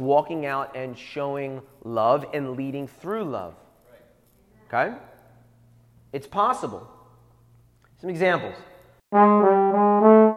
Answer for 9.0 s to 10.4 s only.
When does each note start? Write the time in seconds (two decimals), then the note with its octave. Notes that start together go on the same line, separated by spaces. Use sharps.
9.13 G#3
9.42 G3
9.72 G#3
10.01 A3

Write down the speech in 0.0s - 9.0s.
walking out and showing love and leading through love. Okay? It's possible. Some examples